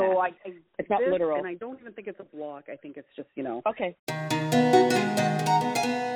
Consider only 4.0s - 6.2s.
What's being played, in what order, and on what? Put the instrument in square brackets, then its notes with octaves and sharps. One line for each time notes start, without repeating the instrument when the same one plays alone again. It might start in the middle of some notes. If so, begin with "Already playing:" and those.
[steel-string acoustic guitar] D#3
D#3 D#4
B3 F4
D#3 D#4 F#4
F#4
G#3 F4 G#4
D#3 D#5 F#5
G#3
F#5 A#5
B3
F5 G#5
B3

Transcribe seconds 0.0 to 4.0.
that. I, I It's not this, literal. and I don't even think it's a block. I think it's just you know Okay.